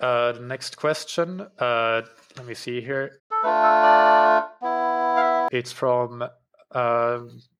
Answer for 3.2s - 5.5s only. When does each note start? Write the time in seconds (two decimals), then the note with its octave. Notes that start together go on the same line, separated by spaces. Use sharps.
3.31 A4
3.43 A3 D4 F4 B4
3.63 A4
3.83 D5
4.62 B3 E4
5.16 F5
5.21 E5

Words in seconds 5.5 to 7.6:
It's from um,